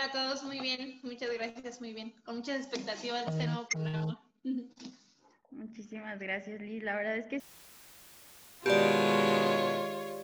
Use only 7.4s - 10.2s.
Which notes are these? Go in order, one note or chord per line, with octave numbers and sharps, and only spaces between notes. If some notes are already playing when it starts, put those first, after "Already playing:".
B2 D#3 G#3 F4 G4 C#5 D5